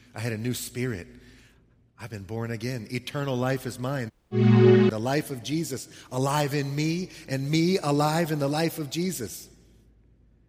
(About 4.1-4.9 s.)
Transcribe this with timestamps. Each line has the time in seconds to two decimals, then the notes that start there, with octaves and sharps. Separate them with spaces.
4.30 A#2 G#3 F#4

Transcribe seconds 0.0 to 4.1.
I had a new spirit. I've been born again. Eternal life is mine.